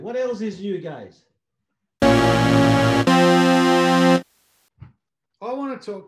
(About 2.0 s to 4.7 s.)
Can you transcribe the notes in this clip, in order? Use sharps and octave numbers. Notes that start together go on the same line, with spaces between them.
A1 A#2 C#4
F3 C4